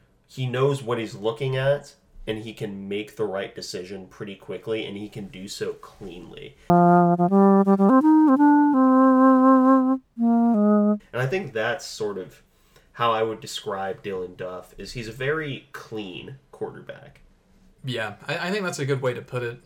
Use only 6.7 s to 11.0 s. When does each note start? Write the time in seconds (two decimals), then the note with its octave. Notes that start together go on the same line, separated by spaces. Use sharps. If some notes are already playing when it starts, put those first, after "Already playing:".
Already playing: F3
7.18 F3
7.30 G3
7.66 G3
7.78 G3
7.89 C4
8.02 D#4
8.28 C4
8.38 D4
8.74 C4
10.18 A#3
10.54 G#3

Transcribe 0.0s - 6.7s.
he knows what he's looking at and he can make the right decision pretty quickly and he can do so cleanly.